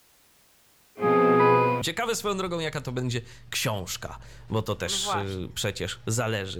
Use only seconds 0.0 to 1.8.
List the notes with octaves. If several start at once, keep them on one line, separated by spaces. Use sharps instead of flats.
B2 F3 C4 G#4
B4